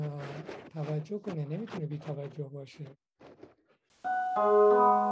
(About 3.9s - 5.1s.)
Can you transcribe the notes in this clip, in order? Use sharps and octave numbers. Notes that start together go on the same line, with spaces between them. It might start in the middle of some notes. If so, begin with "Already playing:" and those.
F#5
G#3
B3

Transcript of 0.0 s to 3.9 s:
توجه کنه. نمی‌تونه بی توجه باشه.